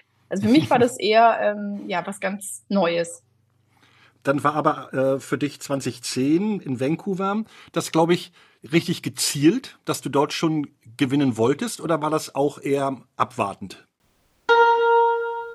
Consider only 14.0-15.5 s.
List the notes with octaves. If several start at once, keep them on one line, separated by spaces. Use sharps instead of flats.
A#4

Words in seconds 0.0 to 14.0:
Also für mich war das eher ähm, ja was ganz Neues. Dann war aber äh, für dich 2010 in Vancouver das, glaube ich, richtig gezielt, dass du dort schon gewinnen wolltest oder war das auch eher abwartend?